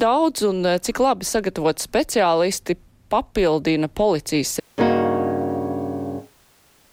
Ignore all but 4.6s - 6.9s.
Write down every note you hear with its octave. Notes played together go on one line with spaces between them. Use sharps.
G2 C#3 A#3 D#4 F#4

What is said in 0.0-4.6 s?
daudz un cik labi sagatavot speciālisti papildina policijas